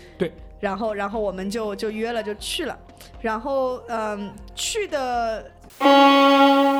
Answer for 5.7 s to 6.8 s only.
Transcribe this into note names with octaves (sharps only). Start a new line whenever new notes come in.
C#4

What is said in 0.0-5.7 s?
对。然后，然后我们就就约了，就去了。然后，嗯，去的